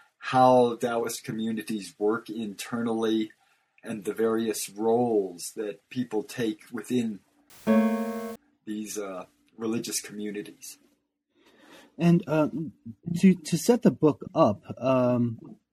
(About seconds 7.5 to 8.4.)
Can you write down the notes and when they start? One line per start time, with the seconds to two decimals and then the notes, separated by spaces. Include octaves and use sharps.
7.67 A3 A#3 C#5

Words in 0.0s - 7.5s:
how Taoist communities work internally and the various roles that people take within